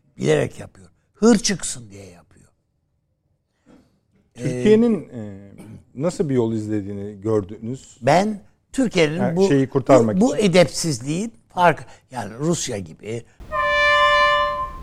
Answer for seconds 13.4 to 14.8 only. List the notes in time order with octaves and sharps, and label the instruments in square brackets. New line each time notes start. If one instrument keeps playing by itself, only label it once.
[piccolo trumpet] D5 [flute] C6